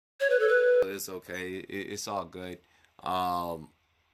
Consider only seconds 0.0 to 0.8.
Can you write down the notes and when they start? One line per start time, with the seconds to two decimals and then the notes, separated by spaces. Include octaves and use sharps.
0.20 C#5
0.30 B4
0.39 A4
0.49 B4